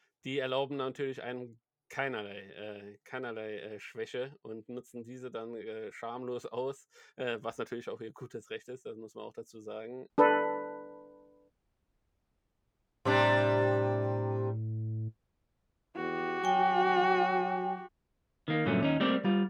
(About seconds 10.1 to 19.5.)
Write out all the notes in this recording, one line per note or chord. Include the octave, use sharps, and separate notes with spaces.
D4 A4 B4
A2 C3 G3 D4
E2 F#4 G4
F#3 G5 G#5
D#3 A#3
G2 A#2 D3 F#3 A3 C#4
D#2 C#4 D#4
G3 A3 A#3 C4 G4 D5
G3 F4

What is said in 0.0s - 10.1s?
die erlauben natürlich einem keinerlei, äh, keinerlei äh, Schwäche und nutzen diese dann äh, schamlos aus, äh, was natürlich auch ihr gutes Recht ist, das muss man auch dazu sagen.